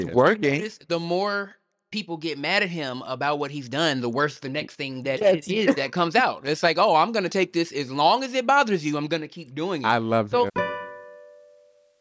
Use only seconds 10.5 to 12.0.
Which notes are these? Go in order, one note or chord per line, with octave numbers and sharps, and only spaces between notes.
B4 D5